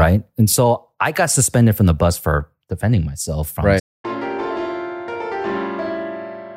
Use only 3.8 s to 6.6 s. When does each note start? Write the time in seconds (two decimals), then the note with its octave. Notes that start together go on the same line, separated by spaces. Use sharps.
4.04 A#2 A3 C#4 F4 A4
4.21 G4 A#4
4.39 F4 A4
4.50 E4
4.57 F4
5.08 A#4
5.20 A4
5.32 G4
5.44 A2 G3 C#4 F4
5.79 E4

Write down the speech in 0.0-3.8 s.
Right. And so I got suspended from the bus for defending myself from Right.